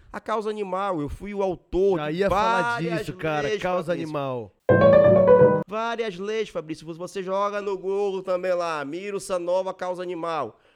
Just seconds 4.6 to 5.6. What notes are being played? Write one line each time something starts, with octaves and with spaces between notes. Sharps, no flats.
A2 E3 G3 C5
C#5
D5
A2 F#3 D5
C#5
B4
D#3 G3 B4